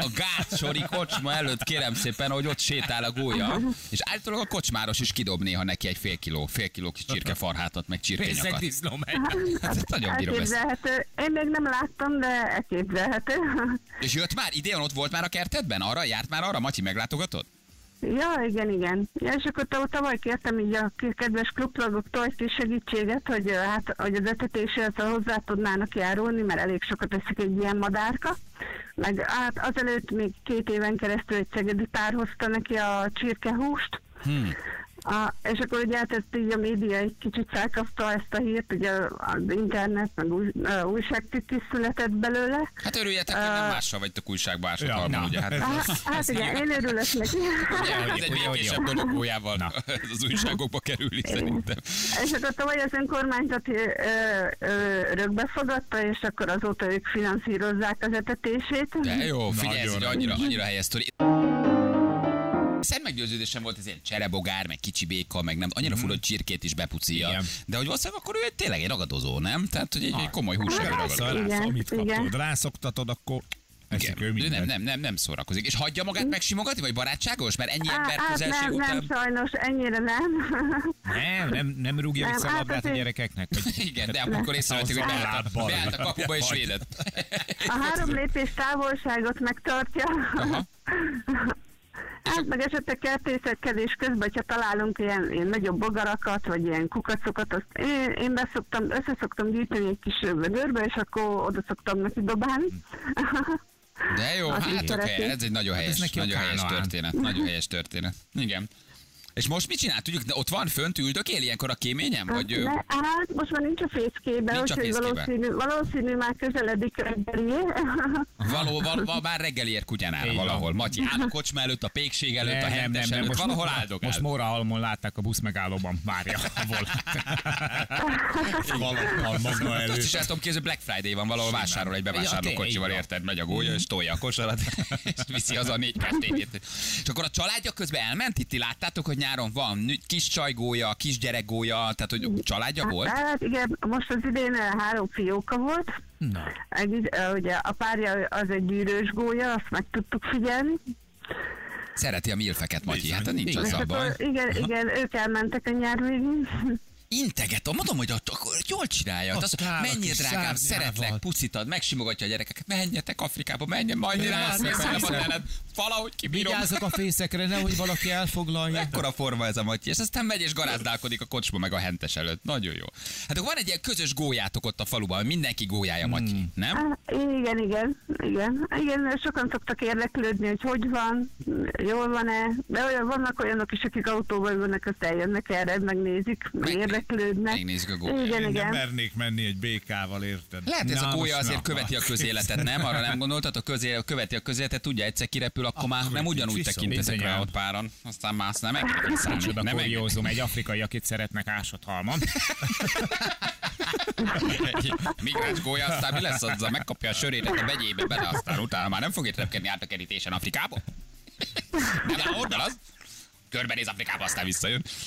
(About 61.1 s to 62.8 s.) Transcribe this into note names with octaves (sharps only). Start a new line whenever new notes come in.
D#3 C#4 D#4
B3 C#4
G#2 C4 D4
C#4 D#4
D#3
D4 E4
F2 D#4 F4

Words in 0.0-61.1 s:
A gátsori kocsma előtt kérem szépen, hogy ott sétál a gólya, és állítólag a kocsmáros is kidob néha neki egy fél kiló, fél kiló kis csirkefarhátat, meg csirkenyakat. Hát ezt nagyon bírom ezt. Én még nem láttam, de elképzelhető. És jött már, idén ott volt már a kertedben? Arra járt már arra? Matyi meglátogatott? Ja, igen, igen. Ja, és akkor tav- tavaly kértem így a kedves klubtagoktól egy segítséget, hogy, hát, hogy az etetéshez hozzá tudnának járulni, mert elég sokat eszik egy ilyen madárka. Meg hát azelőtt még két éven keresztül egy szegedi pár hozta neki a csirkehúst. Hmm. A, és akkor ugye hát ezt így a média egy kicsit felkapta ezt a hírt, ugye az internet, meg új, ö, újságcikk is született belőle. Hát örüljetek, hogy nem mással vagytok újságba ásott Ja, ugye? Hát, Hát, hát igen, én örülök neki. ugye, ez egy békésebb jó. dolog gólyával Na. az újságokba kerülni szerintem. És akkor tavaly az önkormányzat ö, ö, örökbe fogadta, és akkor azóta ők finanszírozzák az etetését. De jó, figyelj, ez annyira, annyira helyes sztori.